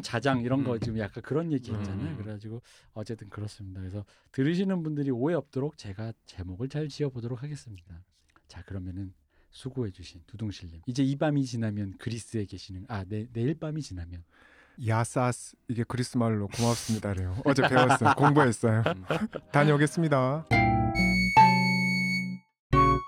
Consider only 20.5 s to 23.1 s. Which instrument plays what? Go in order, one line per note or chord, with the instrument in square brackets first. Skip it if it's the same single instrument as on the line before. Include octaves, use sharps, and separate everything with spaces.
[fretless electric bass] C2 G2 A#2 [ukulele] E4 F5 G5
[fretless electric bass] A#1 F#3 [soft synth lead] C#7
[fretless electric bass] C3 F#3 [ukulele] A5
[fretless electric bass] A#1 C#3 [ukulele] F#4 [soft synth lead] C#6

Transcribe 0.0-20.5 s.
자장 이런 거 음. 지금 약간 그런 얘기 있잖아요. 음. 그래가지고 어쨌든 그렇습니다. 그래서 들으시는 분들이 오해 없도록 제가 제목을 잘 지어보도록 하겠습니다. 자 그러면은 수고해주신 두둥실님 이제 이 밤이 지나면 그리스에 계시는 아 내, 내일 밤이 지나면 야사스 이게 그리스 말로 고맙습니다래요. 어제 배웠어요. 공부했어요. 음. 다녀오겠습니다.